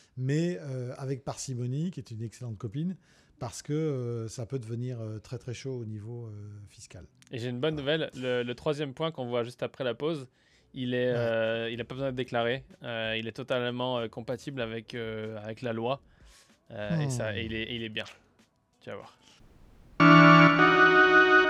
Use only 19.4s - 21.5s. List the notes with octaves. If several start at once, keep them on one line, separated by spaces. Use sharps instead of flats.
E3 D4 C#6 F6
D#4 F#4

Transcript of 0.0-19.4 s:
mais avec parcimonie qui est une excellente copine parce que ça peut devenir très très chaud au niveau fiscal. Et j'ai une bonne nouvelle, le, troisième point qu'on voit juste après la pause, il est, euh, il pas besoin d'être déclaré. Euh, il est totalement euh, compatible avec, avec la loi. Et ça, il, est, il est bien. Tu vas voir.